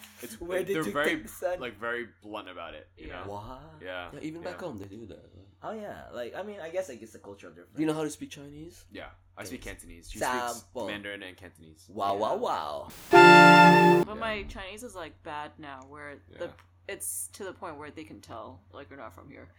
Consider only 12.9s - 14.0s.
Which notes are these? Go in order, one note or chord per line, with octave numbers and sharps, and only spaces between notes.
D3 F3 F4 G4 F5 A5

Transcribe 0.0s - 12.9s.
It's Where did they're you very get the like very blunt about it. You Yeah. know? What? Yeah. Yeah, even back home they do that. Oh yeah, like I mean, I guess like it's a cultural difference. Do you know how to speak Chinese? Yeah. I speak Cantonese. She Sample. speaks Mandarin and Cantonese. Wow, wow, wow.